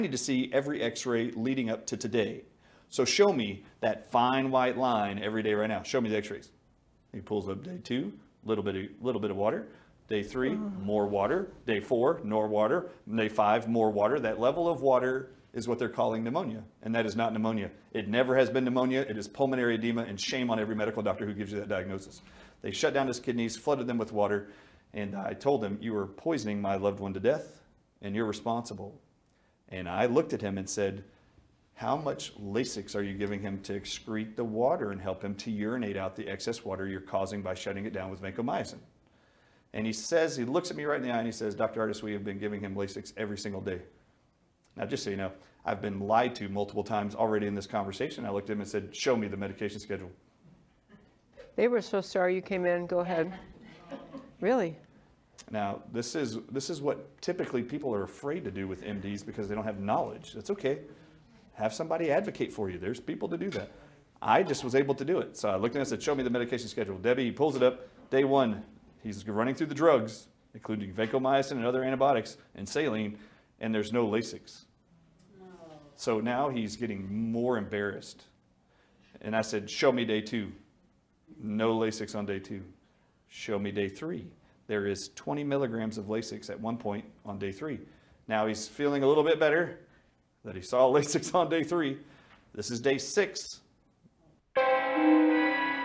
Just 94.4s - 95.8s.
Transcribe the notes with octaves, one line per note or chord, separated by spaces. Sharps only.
C#4 E4 C5 G5
D#4 B4
C#4 B4 B5